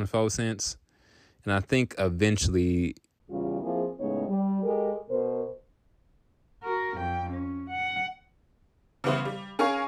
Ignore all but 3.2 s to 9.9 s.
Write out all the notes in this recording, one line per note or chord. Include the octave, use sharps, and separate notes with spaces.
E2 C#3 G3 F4 G4
F3 A#3 C4 E4 G#4
A2 C#3 G#3 B3 D#4 C#5
G3
G#3 G4 A4 A#4
B2 A#4 C5
F#4 A#4
F2 G5
C#4
F#5
C#3 E3 G3 B3 E4 C5
G3
C#4 G#4 A#4 F5 G#5 C#6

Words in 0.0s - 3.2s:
and four cents. And I think eventually